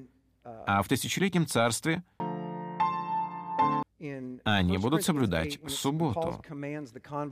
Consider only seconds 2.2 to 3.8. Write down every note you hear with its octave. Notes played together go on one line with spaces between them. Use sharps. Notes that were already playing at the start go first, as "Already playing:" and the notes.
Already playing: D3 F3 A3 A#5
A5 C6
D3 A3 C4 A5 C6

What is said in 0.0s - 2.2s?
а в тысячелетнем царстве